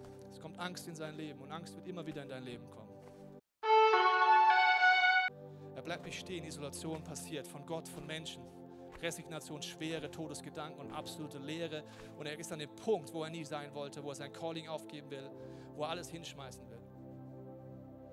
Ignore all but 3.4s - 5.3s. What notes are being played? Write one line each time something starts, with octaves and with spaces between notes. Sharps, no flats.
A4
F#4
A5
F#5
F#5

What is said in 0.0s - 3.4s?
es kommt Angst in sein Leben und Angst wird immer wieder in dein Leben kommen.